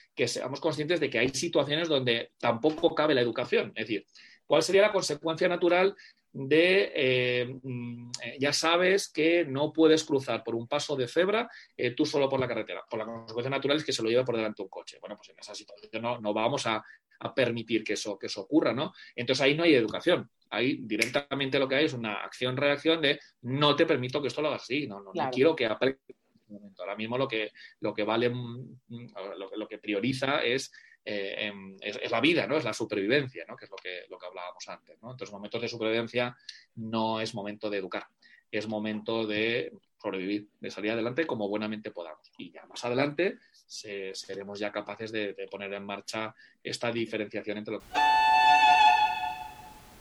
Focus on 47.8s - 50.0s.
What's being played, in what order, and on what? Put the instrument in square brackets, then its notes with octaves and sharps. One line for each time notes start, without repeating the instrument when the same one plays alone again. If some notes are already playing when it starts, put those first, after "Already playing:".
[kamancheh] F#5 A5